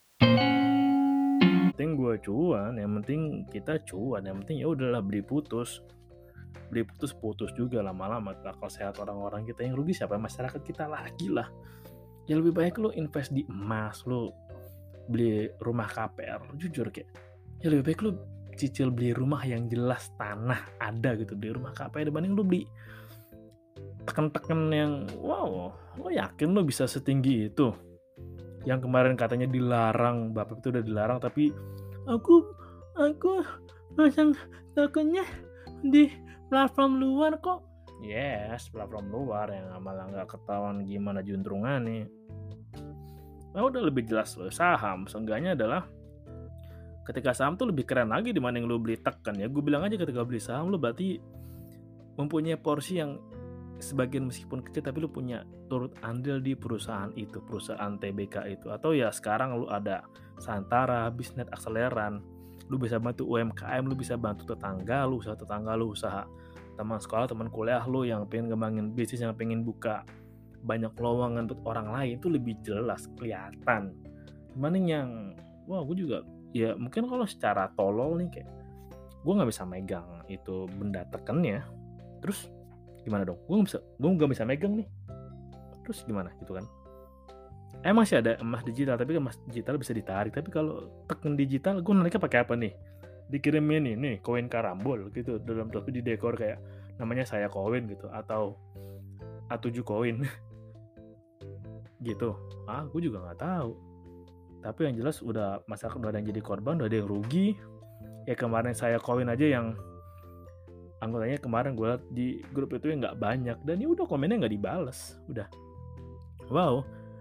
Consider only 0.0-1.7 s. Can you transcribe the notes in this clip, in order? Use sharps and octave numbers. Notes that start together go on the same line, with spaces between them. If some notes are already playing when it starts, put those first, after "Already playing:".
A#2 A#3 C5
C#4 F#5
F3 F#3 C#4 F4